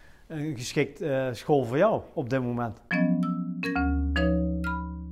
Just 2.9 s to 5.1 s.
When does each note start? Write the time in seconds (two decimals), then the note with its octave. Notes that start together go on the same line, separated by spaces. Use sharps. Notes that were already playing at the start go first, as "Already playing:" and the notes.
2.91 F3 F#3 B3 C#4 D#5
3.23 E6
3.63 C#4 A#4 G#6 A#6
3.76 D2 C#4
4.16 F3 D#4 B4 C#5 E5
4.64 B5 F6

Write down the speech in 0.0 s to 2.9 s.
een geschikt eh, school voor jou op dit moment?